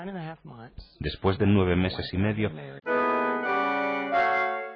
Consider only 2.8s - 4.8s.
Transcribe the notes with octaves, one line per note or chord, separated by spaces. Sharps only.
D#2 G#3 B3 E4 A4 B4
C#3 G3 G4 D5 F#5
A3 F#4 C#5 F5